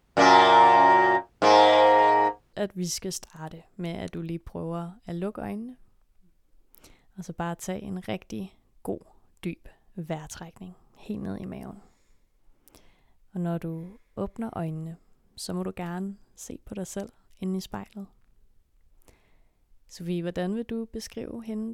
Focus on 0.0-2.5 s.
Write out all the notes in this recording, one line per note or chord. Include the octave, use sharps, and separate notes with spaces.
F#2 A#2 A#3
G#2 A#3